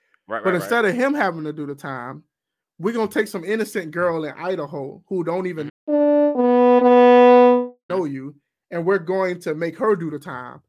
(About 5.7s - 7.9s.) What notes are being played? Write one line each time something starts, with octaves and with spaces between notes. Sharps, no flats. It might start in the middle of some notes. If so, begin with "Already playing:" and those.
D4
B3
B3